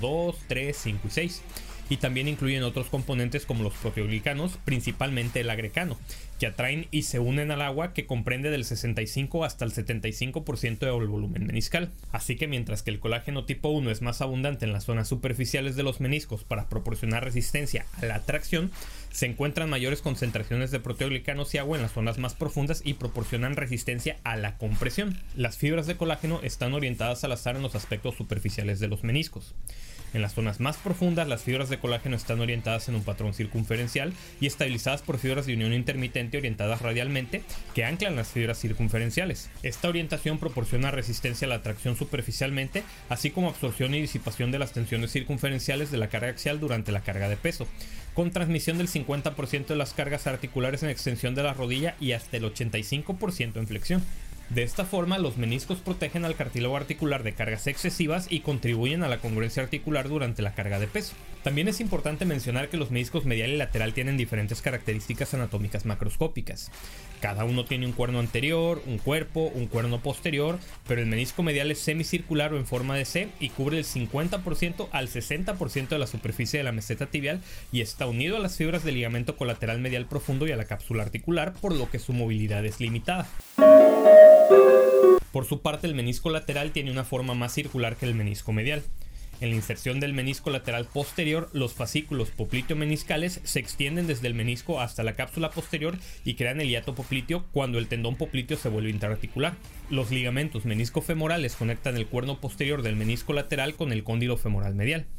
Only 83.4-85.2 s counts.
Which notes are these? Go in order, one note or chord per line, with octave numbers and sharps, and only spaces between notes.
C#4 D#5
E4 A4 F5
C#5 D#5 F5
G4 C5 C#5
C5
F#4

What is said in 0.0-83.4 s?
2, 3, 5 y 6 y también incluyen otros componentes como los proteoglicanos, principalmente el agrecano, que atraen y se unen al agua que comprende del 65 hasta el 75% del volumen meniscal. Así que mientras que el colágeno tipo 1 es más abundante en las zonas superficiales de los meniscos para proporcionar resistencia a la tracción, se encuentran mayores concentraciones de proteoglicanos y agua en las zonas más profundas y proporcionan resistencia a la compresión. Las fibras de colágeno están orientadas al azar en los aspectos superficiales de los meniscos. En las zonas más profundas, las fibras de colágeno están orientadas en un patrón circunferencial y estabilizadas por fibras de unión intermitente orientadas radialmente que anclan las fibras circunferenciales. Esta orientación proporciona resistencia a la tracción superficialmente, así como absorción y disipación de las tensiones circunferenciales de la carga axial durante la carga de peso, con transmisión del 50% de las cargas articulares en extensión de la rodilla y hasta el 85% en flexión. De esta forma, los meniscos protegen al cartílago articular de cargas excesivas y contribuyen a la congruencia articular durante la carga de peso. También es importante mencionar que los meniscos medial y lateral tienen diferentes características anatómicas macroscópicas. Cada uno tiene un cuerno anterior, un cuerpo, un cuerno posterior, pero el menisco medial es semicircular o en forma de C y cubre el 50% al 60% de la superficie de la meseta tibial y está unido a las fibras del ligamento colateral medial profundo y a la cápsula articular, por lo que su movilidad es limitada.